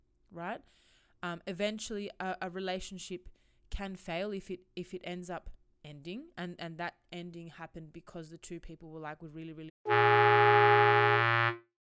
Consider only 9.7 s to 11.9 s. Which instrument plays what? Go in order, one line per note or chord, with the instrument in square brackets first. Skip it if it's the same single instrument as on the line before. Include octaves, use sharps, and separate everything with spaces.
[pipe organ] A#2 [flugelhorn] G#4